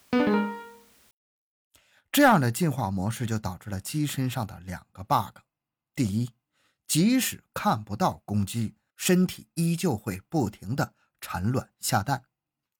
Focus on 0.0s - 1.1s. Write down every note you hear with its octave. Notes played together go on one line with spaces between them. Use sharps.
B3
D4
G#3
A#4